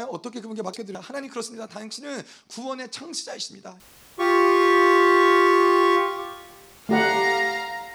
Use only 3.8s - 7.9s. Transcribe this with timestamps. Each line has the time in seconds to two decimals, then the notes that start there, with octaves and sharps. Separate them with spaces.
4.19 F4 G4 C#6
6.89 A3 G4 F5 F#5 A#5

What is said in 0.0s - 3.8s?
어떻게 그분께 맡겨드려? 하나님 그렇습니다. 당신은 구원의 창시자이십니다.